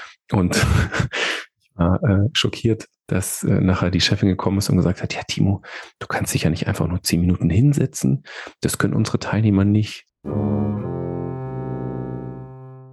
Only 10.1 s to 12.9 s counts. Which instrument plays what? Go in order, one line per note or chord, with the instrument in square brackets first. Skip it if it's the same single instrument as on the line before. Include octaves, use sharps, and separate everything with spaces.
[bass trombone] D2 [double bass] G#2
[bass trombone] F2 [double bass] C3
[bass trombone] B1